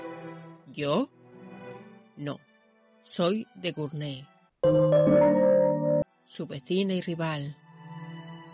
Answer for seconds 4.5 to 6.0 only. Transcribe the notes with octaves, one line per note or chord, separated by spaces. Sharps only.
D#3 C5
D5
G3 A#3 D4
A#5